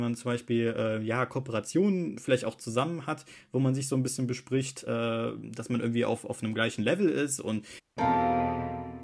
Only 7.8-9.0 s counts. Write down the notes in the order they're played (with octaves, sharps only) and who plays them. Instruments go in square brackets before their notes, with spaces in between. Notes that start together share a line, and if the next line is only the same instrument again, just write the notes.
[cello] E2 B2 [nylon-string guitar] F3 F5 [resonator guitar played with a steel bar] C4 A4 A#4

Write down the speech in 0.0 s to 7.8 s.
man zum Beispiel äh, ja Kooperationen vielleicht auch zusammen hat, wo man sich so ein bisschen bespricht, äh, dass man irgendwie auf, auf einem gleichen Level ist und